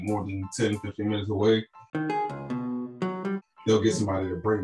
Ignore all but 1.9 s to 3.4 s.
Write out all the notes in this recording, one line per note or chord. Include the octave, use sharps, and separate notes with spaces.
D#3
G#4
C#2
B2
F#3
G3